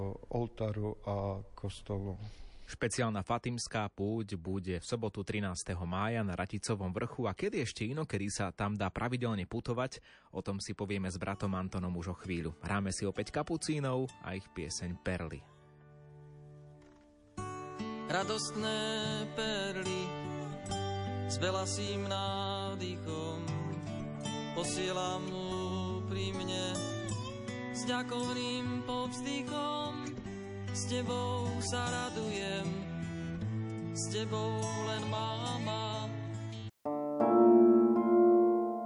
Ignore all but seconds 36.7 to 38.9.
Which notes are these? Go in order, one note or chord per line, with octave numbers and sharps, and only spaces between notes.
D3
A#2 A3 E4
F4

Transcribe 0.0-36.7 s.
oltáru a kostolu. Špeciálna Fatimská púť bude v sobotu 13. mája na Raticovom vrchu a kedy ešte inokedy sa tam dá pravidelne putovať, o tom si povieme s bratom Antonom už o chvíľu. Hráme si opäť kapucínov a ich pieseň Perly. Radostné perly s velasým nádychom posielam mu pri mne s ďakovným povzdychom s tebou sa radujem, s tebou len máma,